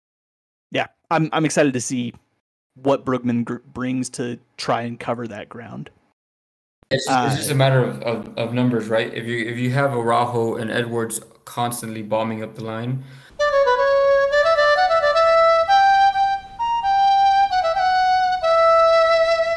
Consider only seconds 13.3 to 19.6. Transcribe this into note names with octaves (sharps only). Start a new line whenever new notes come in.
D5
C#5
B4
C#5
D5
E5
D5
F#5
E5
D5
E5
G5
G5
A#5
G5
F#5
E5
G5
F#5
E5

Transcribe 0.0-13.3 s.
yeah, I'm I'm excited to see what Brugman gr- brings to try and cover that ground. It's uh, it's just a matter of, of, of, numbers, right? If you if you have Araujo and Edwards constantly bombing up the line,